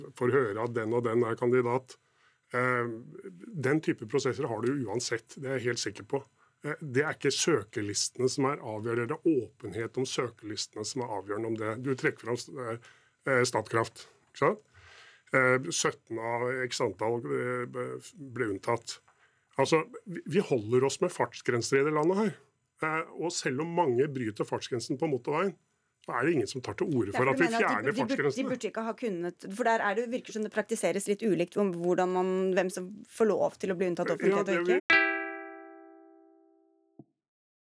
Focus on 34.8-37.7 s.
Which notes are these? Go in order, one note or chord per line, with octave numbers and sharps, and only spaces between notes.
E4 G4